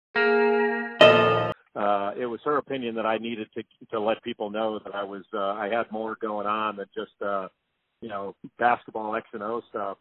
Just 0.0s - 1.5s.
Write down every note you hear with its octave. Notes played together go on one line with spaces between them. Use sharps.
A#3 G#4
D#2 A#2 F3 A4 D#5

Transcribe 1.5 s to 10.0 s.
uh, it was her opinion that I needed to to let people know that I was uh, I had more going on than just uh, you know basketball X and O stuff.